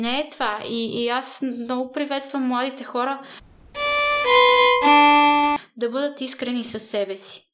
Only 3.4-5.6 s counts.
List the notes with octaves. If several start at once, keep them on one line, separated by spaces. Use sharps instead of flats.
D5
B4 C6
D4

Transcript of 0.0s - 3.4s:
Не е това. И, и аз много приветствам младите хора